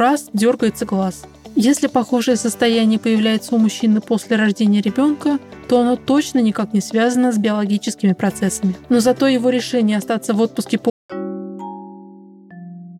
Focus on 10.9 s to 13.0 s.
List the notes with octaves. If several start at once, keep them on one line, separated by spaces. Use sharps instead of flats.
G3 C#4 E4 F#4 C#5
G#5 A#5
F3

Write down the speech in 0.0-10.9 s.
раз дергается глаз. Если похожее состояние появляется у мужчины после рождения ребенка, то оно точно никак не связано с биологическими процессами. Но зато его решение остаться в отпуске по